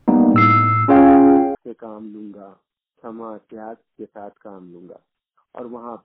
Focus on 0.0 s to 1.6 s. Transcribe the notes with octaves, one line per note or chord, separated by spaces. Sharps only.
G3 A#3 B3 D#4
A2 E6 C7
C#4 F4 G#4 C#5 F5 G5